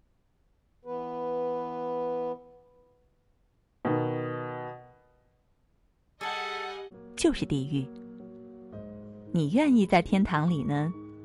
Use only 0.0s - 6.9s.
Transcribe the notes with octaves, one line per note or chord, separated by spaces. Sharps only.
E3 B3 B4
B2 D#3
G3 G#4 A4 D#5 F#5 G#5 A5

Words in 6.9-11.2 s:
就是地狱。你愿意在天堂里呢，